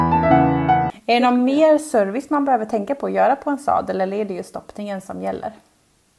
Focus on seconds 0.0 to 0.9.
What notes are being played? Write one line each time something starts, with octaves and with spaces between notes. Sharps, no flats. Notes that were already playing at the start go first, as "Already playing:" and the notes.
Already playing: E2 B5
A5
E5
C#3 E3 F#5
F#5